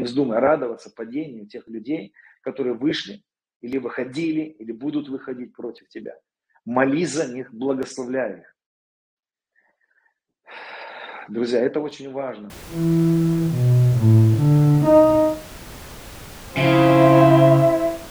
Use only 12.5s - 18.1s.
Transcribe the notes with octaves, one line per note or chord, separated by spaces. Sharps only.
E3
B2
A2
D3
D#4
C#3 F3 C4 E4 E5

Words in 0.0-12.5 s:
вздумай радоваться падению тех людей, которые вышли или выходили, или будут выходить против тебя. Моли за них, благословляй их. Друзья, это очень важно